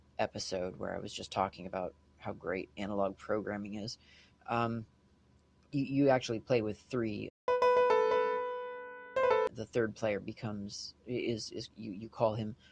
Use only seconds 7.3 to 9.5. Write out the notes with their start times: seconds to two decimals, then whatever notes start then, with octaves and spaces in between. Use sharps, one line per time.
7.48 B4
7.62 B4
7.77 B4
7.90 A4
8.11 B4
9.16 C5
9.23 B4
9.30 A4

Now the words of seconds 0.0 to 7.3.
episode where I was just talking about how great analog programming is. Um, you, you actually play with three.